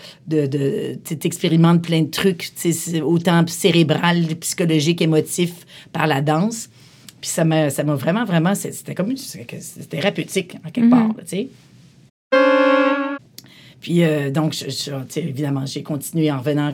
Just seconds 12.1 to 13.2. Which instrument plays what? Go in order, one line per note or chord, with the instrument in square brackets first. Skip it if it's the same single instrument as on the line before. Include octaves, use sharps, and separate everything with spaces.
[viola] C#4 D4 [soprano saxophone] C5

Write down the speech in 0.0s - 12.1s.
de, de tu expérimentes plein de trucs, autant cérébral, psychologique, émotif par la danse. Puis ça m'a ça m'a vraiment, vraiment, c'était comme une, c'était thérapeutique en quelque part, là, tu sais.